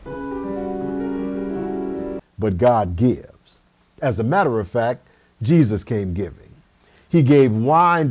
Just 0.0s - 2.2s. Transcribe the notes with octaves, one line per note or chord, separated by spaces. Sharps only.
C#3 B4
G4
G3
F#4
C#3
A#4
G3 G4
G4
E4
C#3 F#4
G3